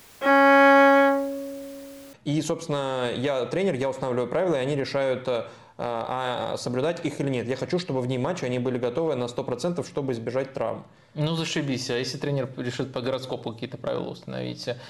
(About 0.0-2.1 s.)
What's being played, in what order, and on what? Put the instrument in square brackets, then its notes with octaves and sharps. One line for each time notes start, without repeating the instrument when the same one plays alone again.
[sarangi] C#4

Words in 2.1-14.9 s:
И, собственно, я тренер, я устанавливаю правила, и они решают, э, а соблюдать их или нет. Я хочу, чтобы в ней матча они были готовы на 100%, чтобы избежать травм. Ну, зашибись. А если тренер решит по гороскопу какие-то правила установить,